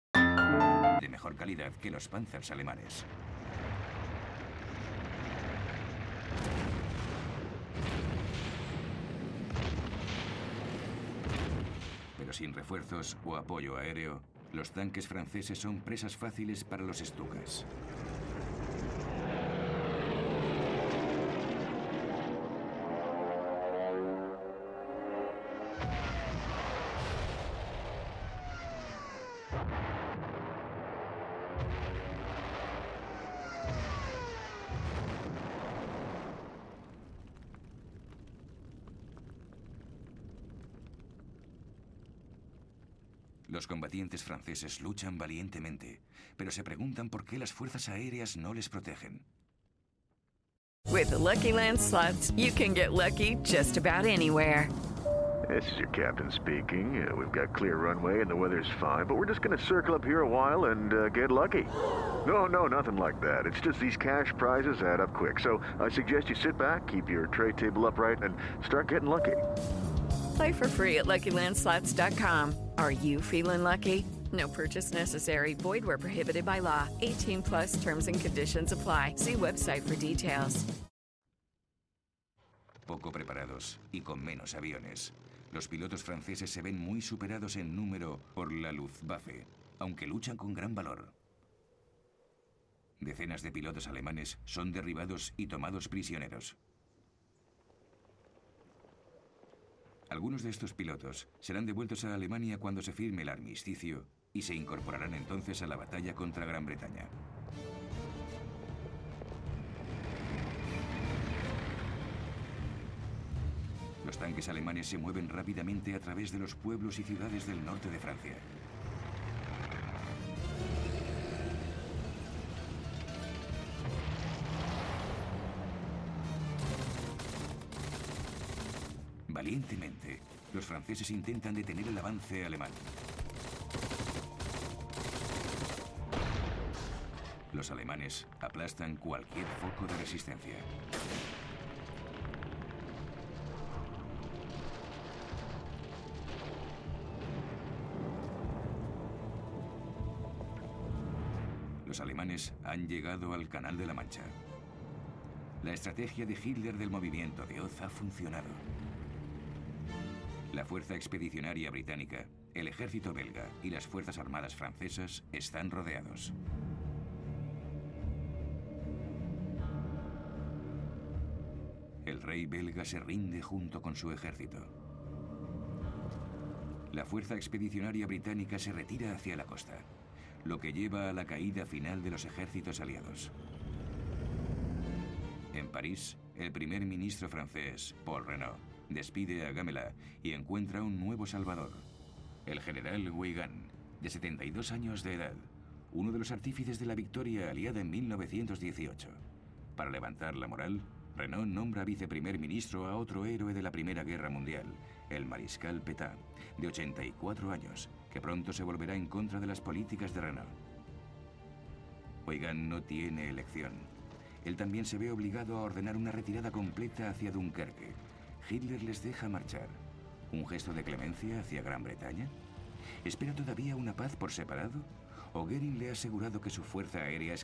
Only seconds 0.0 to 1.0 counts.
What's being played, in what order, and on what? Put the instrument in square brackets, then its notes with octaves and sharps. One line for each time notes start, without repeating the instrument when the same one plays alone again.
[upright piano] F2 A6
F6
D3 A3
A5
F5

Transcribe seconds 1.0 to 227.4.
de mejor calidad que los panzers alemanes. Pero sin refuerzos o apoyo aéreo, los tanques franceses son presas fáciles para los estucas. Los combatientes franceses luchan valientemente, pero se preguntan por qué las fuerzas aéreas no les protegen. With the Lucky Land slots, you can get lucky just about anywhere. This is your captain speaking. Uh, we've got clear runway and the weather's fine, but we're just going to circle up here a while and uh, get lucky. No, no, nothing like that. It's just these cash prizes add up quick. So I suggest you sit back, keep your tray table upright, and start getting lucky. Play for free at LuckyLandSlots.com. Are you feeling lucky? No purchase necessary. Void where prohibited by law. 18 plus terms and conditions apply. See website for details. Poco preparados y con menos aviones, los pilotos franceses se ven muy superados en número por la Luftwaffe, aunque luchan con gran valor. Decenas de pilotos alemanes son derribados y tomados prisioneros. Algunos de estos pilotos serán devueltos a Alemania cuando se firme el armisticio y se incorporarán entonces a la batalla contra Gran Bretaña. Los tanques alemanes se mueven rápidamente a través de los pueblos y ciudades del norte de Francia. Valientemente, los franceses intentan detener el avance alemán. Los alemanes aplastan cualquier foco de resistencia. Los alemanes han llegado al Canal de la Mancha. La estrategia de Hitler del movimiento de Oz ha funcionado. La Fuerza Expedicionaria Británica, el ejército belga y las Fuerzas Armadas francesas están rodeados. El rey belga se rinde junto con su ejército. La Fuerza Expedicionaria Británica se retira hacia la costa, lo que lleva a la caída final de los ejércitos aliados. En París, el primer ministro francés, Paul Renault, despide a Gamela y encuentra un nuevo salvador, el general Weygand, de 72 años de edad, uno de los artífices de la victoria aliada en 1918. Para levantar la moral, Renault nombra viceprimer ministro a otro héroe de la Primera Guerra Mundial, el mariscal Pétain, de 84 años, que pronto se volverá en contra de las políticas de Renault. Weygand no tiene elección. Él también se ve obligado a ordenar una retirada completa hacia Dunkerque, Hitler les deja marchar. ¿Un gesto de clemencia hacia Gran Bretaña? ¿Espera todavía una paz por separado? ¿O Goering le ha asegurado que su fuerza aérea es